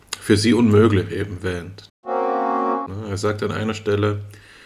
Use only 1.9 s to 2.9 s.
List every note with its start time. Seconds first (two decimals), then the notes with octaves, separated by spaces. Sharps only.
2.06 A#3 C4 C#4 F#4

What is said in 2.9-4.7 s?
Ne? Er sagt an einer Stelle,